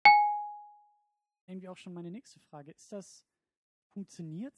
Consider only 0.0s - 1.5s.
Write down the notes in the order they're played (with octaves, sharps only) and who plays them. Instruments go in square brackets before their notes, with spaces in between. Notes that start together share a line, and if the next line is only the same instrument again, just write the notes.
[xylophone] G#5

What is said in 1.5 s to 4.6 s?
irgendwie auch schon meine nächste Frage. Ist das, funktioniert